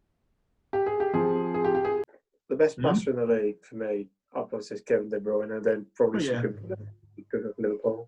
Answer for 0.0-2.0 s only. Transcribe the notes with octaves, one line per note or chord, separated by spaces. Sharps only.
G4
G#4
G4
F3 C4 G#4
G#4
G4
G4
G#4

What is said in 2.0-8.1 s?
The best Hmm? passer in the league for me, Oh, I'd is Kevin De Bruyne, and then probably Oh, yeah. should be good at Liverpool.